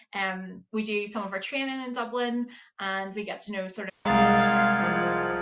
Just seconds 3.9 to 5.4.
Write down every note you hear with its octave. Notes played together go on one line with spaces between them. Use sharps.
C2 G#3 F5 A#5 D#6 A6
F6 G#6
F3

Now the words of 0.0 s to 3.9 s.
um, we do some of our training in Dublin, and we get to know sort